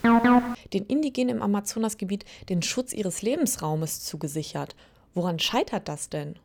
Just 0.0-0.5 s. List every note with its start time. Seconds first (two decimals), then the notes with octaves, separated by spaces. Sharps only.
0.04 A#3
0.24 B3